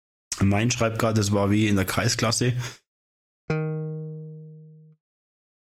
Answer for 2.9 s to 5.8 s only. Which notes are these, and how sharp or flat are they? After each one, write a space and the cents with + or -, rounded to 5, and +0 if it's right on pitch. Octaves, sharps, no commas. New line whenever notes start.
D#3 +5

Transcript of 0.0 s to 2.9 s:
Mein schreibt gerade, das war wie in der Kreisklasse.